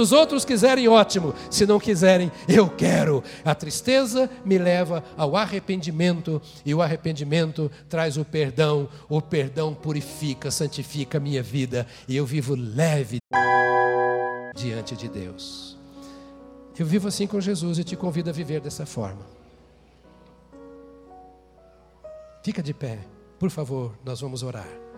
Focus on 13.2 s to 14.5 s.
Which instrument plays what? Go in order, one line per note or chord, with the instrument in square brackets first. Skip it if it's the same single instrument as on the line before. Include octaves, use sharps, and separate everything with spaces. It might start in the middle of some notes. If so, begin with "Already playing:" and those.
[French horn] B2 [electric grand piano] G5 B5 G#6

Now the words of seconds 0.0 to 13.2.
os outros quiserem, ótimo. Se não quiserem, eu quero. A tristeza me leva ao arrependimento arrependimento, e o arrependimento traz o perdão, o perdão purifica, santifica a minha vida, e eu vivo leve